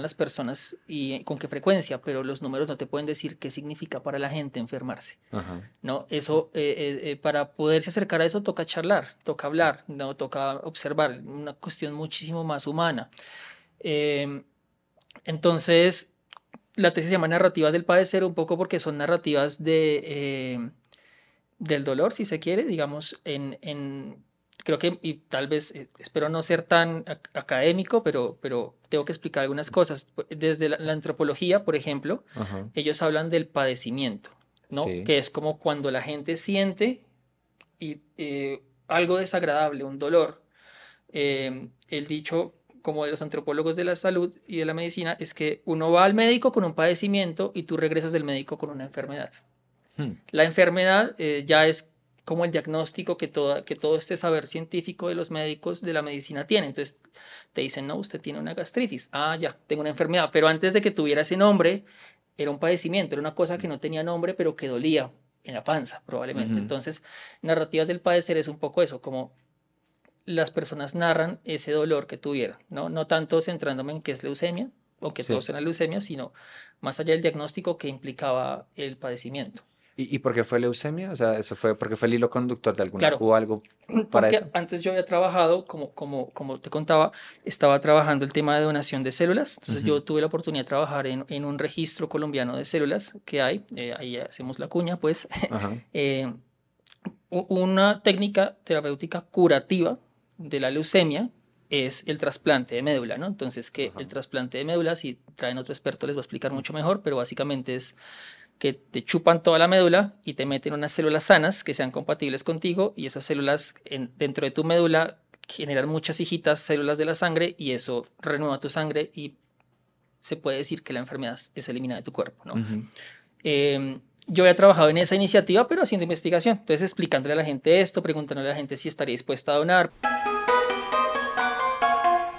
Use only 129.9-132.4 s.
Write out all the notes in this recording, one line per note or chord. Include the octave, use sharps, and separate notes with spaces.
E5 G#5
G#4
B4 D#5
G4
C5 D#5
C#5
F#5 B5 D6
C5
F5 G#5 C#6
F4